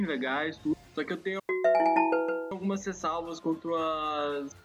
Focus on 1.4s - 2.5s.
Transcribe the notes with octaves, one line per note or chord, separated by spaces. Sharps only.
F#4
B4 E5
G#5
E4
G#5
E4 A5
B4
B4